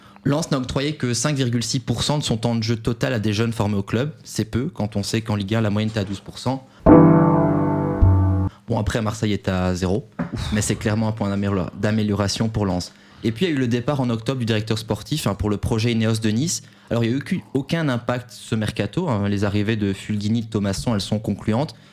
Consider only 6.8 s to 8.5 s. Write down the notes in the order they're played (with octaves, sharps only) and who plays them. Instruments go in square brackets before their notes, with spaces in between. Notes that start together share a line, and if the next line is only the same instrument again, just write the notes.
[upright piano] G1 G2 E3 [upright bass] D3
[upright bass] F#2